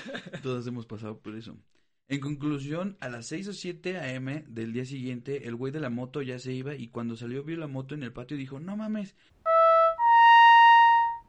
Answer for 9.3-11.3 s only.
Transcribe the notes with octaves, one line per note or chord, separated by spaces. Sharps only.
E5
A#5